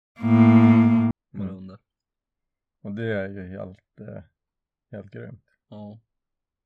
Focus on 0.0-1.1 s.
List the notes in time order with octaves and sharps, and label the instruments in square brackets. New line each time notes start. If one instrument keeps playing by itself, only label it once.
[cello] A2 A#3